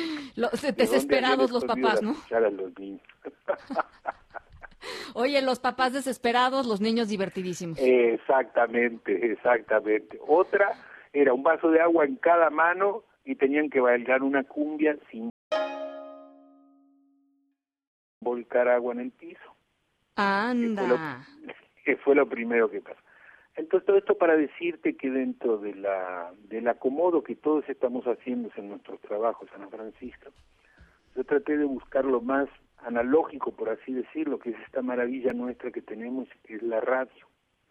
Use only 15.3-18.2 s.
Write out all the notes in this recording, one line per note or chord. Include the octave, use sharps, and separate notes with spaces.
C#4 F4 D#5